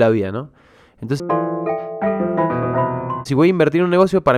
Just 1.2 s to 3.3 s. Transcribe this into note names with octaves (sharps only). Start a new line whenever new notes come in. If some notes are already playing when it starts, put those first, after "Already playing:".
Already playing: F3
E3 A4 D5 F5 C6
A4 E5 G5
G3 A4 E5 G5
F3
E3 C5 E5 B5
B2
B2
C3 C5 E5 B5
C6